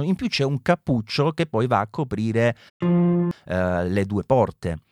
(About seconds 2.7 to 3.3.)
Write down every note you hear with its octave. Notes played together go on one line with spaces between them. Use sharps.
F3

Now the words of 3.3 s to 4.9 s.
uh, le due porte.